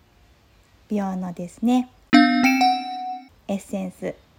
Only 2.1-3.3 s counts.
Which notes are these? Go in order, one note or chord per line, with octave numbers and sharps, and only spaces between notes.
B3 D4 F5
C4 G5 C#7 D7 E7
F#5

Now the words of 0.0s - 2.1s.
美容のですね